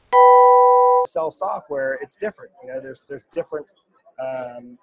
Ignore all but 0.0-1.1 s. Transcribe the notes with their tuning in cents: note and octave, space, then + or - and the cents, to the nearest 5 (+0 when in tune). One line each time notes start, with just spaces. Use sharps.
B4 +0 G5 -25 B5 +0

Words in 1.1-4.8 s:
sell software, it's different. You know, there's there's different um,